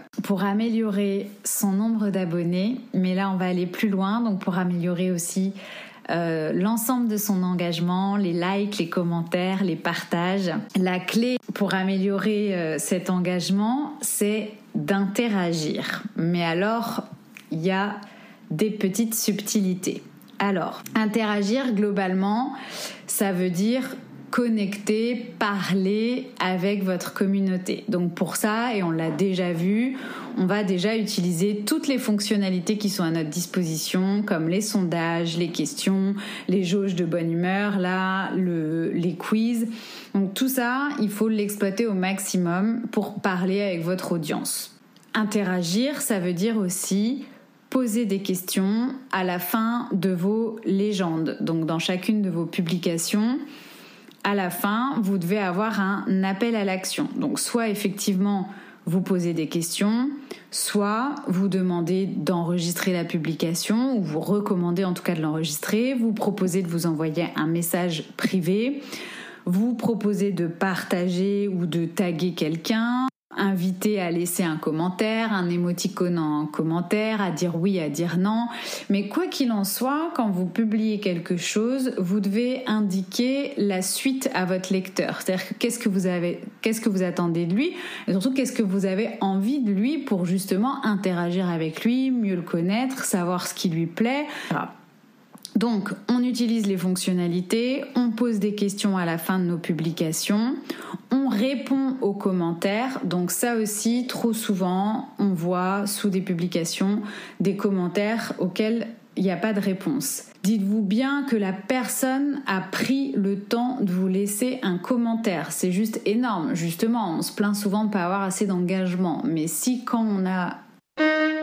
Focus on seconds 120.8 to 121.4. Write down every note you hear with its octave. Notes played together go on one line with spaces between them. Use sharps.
D#4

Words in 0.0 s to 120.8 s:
pour améliorer son nombre d'abonnés, mais là on va aller plus loin, donc pour améliorer aussi euh, l'ensemble de son engagement, les likes, les commentaires, les partages. La clé pour améliorer euh, cet engagement, c'est d'interagir. Mais alors, il y a des petites subtilités. Alors, interagir globalement, ça veut dire connecter, parler avec votre communauté. Donc pour ça, et on l'a déjà vu, on va déjà utiliser toutes les fonctionnalités qui sont à notre disposition, comme les sondages, les questions, les jauges de bonne humeur, là, le, les quiz. Donc tout ça, il faut l'exploiter au maximum pour parler avec votre audience. Interagir, ça veut dire aussi poser des questions à la fin de vos légendes. Donc dans chacune de vos publications, à la fin, vous devez avoir un appel à l'action. Donc soit effectivement vous posez des questions, soit vous demandez d'enregistrer la publication ou vous recommandez en tout cas de l'enregistrer, vous proposez de vous envoyer un message privé, vous proposez de partager ou de taguer quelqu'un, inviter à laisser un commentaire, un émoticône en commentaire, à dire oui, à dire non. Mais quoi qu'il en soit, quand vous publiez quelque chose, vous devez indiquer la suite à votre lecteur. C'est-à-dire qu'est-ce que vous avez, qu'est-ce que vous attendez de lui, et surtout qu'est-ce que vous avez envie de lui pour justement interagir avec lui, mieux le connaître, savoir ce qui lui plaît. Donc, on utilise les fonctionnalités, on pose des questions à la fin de nos publications, on répond aux commentaires. Donc ça aussi, trop souvent, on voit sous des publications des commentaires auxquels il n'y a pas de réponse. Dites-vous bien que la personne a pris le temps de vous laisser un commentaire. C'est juste énorme. Justement, on se plaint souvent de ne pas avoir assez d'engagement. Mais si quand on a